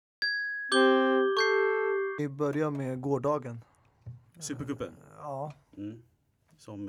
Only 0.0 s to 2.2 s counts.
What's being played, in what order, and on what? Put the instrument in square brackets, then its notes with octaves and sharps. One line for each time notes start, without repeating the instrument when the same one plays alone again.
[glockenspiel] G#6
[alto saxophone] C4 [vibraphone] G4 [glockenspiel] D6 G6 G7
[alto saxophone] A4 [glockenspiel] C#6 G6 C7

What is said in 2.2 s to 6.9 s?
ju börja med gårdagen. Supercupen? Ja. Mm. Som